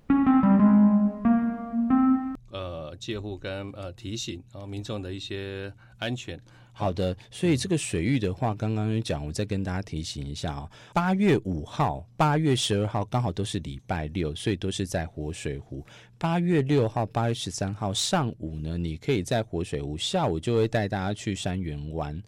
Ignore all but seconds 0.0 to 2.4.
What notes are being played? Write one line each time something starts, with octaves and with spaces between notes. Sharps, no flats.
C#4
C4
G3
G#3
A#3
C4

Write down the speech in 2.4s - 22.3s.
呃，借护跟呃提醒，然后民众的一些安全。好的，所以这个水域的话，刚刚有讲，我再跟大家提醒一下啊。八月五号、八月十二号刚好都是礼拜六，所以都是在活水湖。八月六号、八月十三号上午呢，你可以在活水湖，下午就会带大家去山园湾。